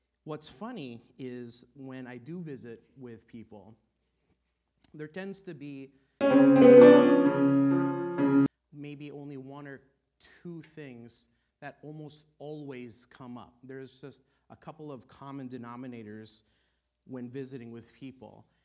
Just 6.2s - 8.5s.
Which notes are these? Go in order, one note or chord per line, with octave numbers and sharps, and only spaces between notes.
C#4
C#3 C4
C4
B3
F3 D4
C#4
C#3
F3
C#3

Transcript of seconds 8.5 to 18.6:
maybe only one or two things that almost always come up. There's just a couple of common denominators when visiting with people.